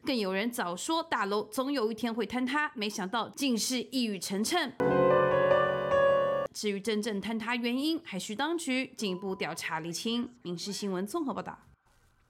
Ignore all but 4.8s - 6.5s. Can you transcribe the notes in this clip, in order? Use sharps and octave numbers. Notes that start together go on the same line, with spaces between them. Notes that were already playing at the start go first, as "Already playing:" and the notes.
Already playing: D2 C#3 F#3 A3 B4
C5
D5
C#5
D5
C#5